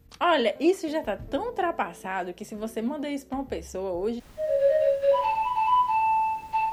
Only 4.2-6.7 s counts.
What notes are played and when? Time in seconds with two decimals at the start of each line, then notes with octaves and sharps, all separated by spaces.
4.37 D#5
4.48 C#5
4.59 C#5
4.69 D#5
4.80 C#5
5.02 C#5
5.13 B5
5.23 A5
5.34 A5
5.44 B5
5.55 A5
5.66 B5
5.88 A5
6.53 A5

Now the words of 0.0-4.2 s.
olha, isso já tá tão ultrapassado que se você manda isso pra uma pessoa, hoje